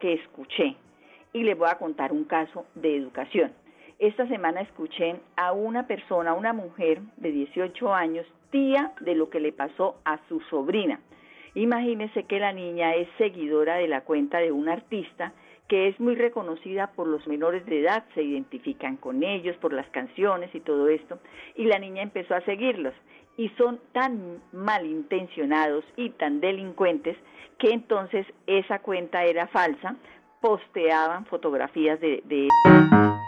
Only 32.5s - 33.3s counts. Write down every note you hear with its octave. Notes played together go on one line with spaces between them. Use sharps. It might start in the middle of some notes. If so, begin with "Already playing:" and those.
Already playing: A#5
D#3 F#3
G#2